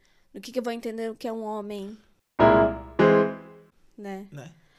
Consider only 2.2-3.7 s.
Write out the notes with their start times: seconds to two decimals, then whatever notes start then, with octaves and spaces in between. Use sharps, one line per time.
2.39 C2 A#2 G#3 E4 A#4
2.99 E3 G#3 C4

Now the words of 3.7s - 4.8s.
né? Né?